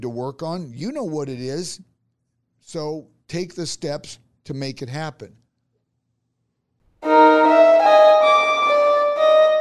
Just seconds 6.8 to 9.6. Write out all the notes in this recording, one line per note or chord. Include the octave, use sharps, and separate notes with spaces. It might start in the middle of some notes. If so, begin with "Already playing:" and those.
D#4 A#4
E5
D#5 G#5
D6
D5
D#5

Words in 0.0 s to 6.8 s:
to work on. You know what it is. So take the steps to make it happen.